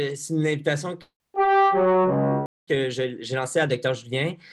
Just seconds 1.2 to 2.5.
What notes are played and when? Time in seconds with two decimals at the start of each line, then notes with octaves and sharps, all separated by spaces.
1.37 G4
1.73 F#3
2.06 C#2